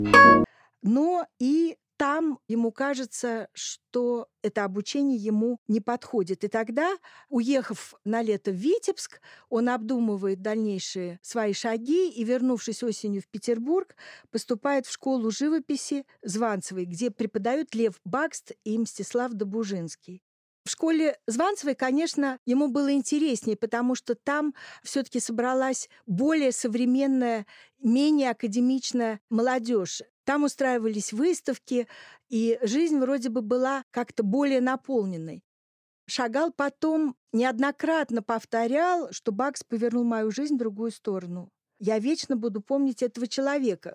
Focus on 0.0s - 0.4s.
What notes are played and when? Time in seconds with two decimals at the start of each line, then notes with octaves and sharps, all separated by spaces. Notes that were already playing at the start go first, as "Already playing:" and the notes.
Already playing: G#2
0.14 C#5
0.24 F3 A#3 D#4